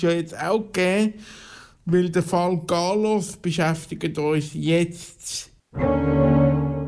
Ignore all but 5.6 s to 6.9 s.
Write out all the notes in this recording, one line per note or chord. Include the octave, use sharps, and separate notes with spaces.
D#2 D3 A#3 C#4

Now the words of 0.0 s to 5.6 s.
ja jetzt auch gegeben, weil der Fall Galos beschäftigt uns jetzt